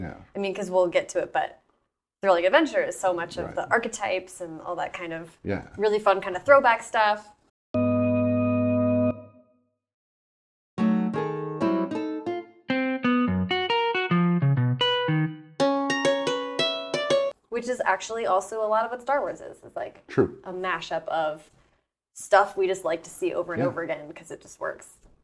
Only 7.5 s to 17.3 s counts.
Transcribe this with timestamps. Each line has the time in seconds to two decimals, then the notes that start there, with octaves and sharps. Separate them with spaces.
7.74 G#2 B3 D#5
10.78 F#3 A3 D#4
11.13 D#3 G#4 A4
11.61 F#3 G3 C4 E4
11.91 D#4 A4
12.26 F4
12.70 C4
13.04 B3
13.28 F#2
13.51 F#4
13.70 A#4
13.95 F#4
14.11 F3
14.42 C#3
14.57 B2
14.81 B4
15.08 D#3
15.60 C#4
15.90 A#5
16.05 C#5
16.27 B4
16.59 E5
16.94 D5
17.10 C#5